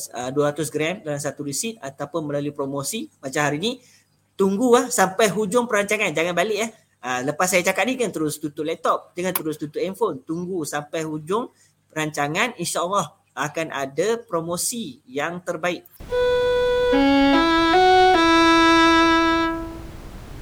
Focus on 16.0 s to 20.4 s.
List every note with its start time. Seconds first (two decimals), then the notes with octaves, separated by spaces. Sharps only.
16.11 B4
16.93 C#4
17.33 E4
17.74 F#4
18.14 E4